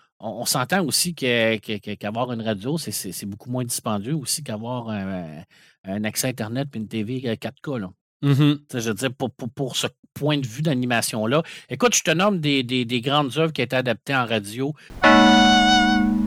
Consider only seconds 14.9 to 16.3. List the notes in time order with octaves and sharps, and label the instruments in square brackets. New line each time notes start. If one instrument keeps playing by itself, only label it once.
[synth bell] G#3 A#3 D#4 [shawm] F#5